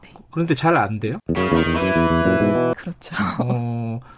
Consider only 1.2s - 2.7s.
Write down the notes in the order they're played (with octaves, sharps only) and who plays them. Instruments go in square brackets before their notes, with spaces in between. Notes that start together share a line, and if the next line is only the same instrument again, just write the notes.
[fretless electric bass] E2
[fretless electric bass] F#2 [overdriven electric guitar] C#3
[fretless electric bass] E2 [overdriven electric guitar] D#3
[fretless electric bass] E2
[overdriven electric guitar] E3
[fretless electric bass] F#2
E2
E2
F#2 A#2
G#2 B2
B2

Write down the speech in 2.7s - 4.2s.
그렇죠. 어,